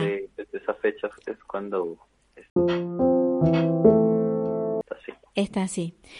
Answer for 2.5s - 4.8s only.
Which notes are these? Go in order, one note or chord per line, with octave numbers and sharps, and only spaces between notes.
F3
C4
E3
A3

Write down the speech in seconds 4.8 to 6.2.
está así.